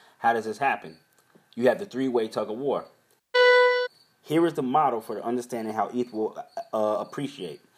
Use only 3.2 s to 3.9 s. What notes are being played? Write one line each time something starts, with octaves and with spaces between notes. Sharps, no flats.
B4